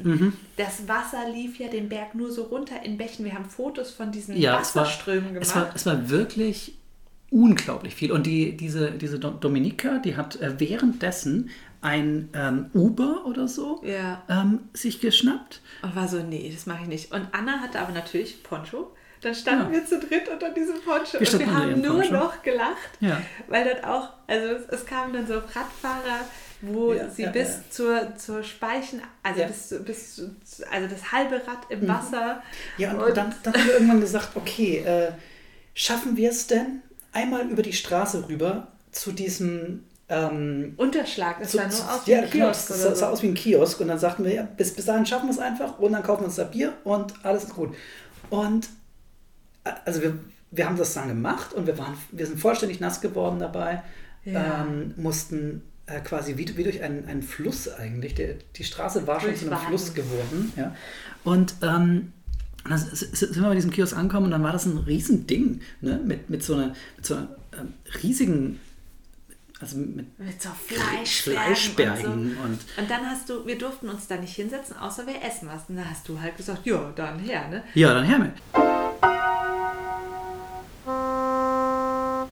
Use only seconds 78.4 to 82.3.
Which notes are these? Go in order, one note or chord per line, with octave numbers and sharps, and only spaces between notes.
C4 D#4 F4 A4 C5 F5
F#4 F5 A#5 D#6 F#6
C4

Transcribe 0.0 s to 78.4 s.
Mhm. Das Wasser lief ja den Berg nur so runter in Bächen. Wir haben Fotos von diesen Ja, es war, Wasserströmen gemacht. es, war, es war wirklich unglaublich viel. Und die, diese, diese Do- Dominika, die hat äh, währenddessen ein ähm, Uber oder so Ja. ähm, sich geschnappt. Und war so, nee, das mache ich nicht. Und Anna hatte aber natürlich Poncho. Dann standen Ja. wir zu dritt unter diesem Poncho. Wir und wir haben nur Poncho. noch gelacht. Ja. Weil dort auch, also es, es kamen dann so Radfahrer, wo Ja, sie ja, bis ja. zur, zur Speichen, also Ja. Bis, zu- bis also das halbe Rad im Wasser. Ja, und, dann, dann haben wir irgendwann gesagt, okay, äh, schaffen wir es denn einmal über die Straße rüber zu diesem ähm, Unterschlag, das zu, sah nur aus wie ja, ein genau, Kiosk das oder sah, sah so. aus wie ein Kiosk und dann sagten wir, ja, bis, bis dahin schaffen wir es einfach und dann kaufen wir uns da Bier und alles ist gut. Und äh, also wir, wir haben das dann gemacht und wir, waren, wir sind vollständig nass geworden dabei, Ja. ähm, mussten äh, quasi wie, wie durch einen, einen Fluss eigentlich, der, die Straße war schon zu einem. Fluss geworden. Ja. Und ähm, und dann sind wir bei diesem Kiosk angekommen und dann war das ein Riesending, ne? mit, mit so einer, mit so einer ähm, riesigen Also mit, Mit so Fleischbergen. Fleischbergen Und, so. und und dann hast du, wir durften uns da nicht hinsetzen, außer wir essen was. Und dann hast du halt gesagt, ja, dann her, ne? ja, dann her mit.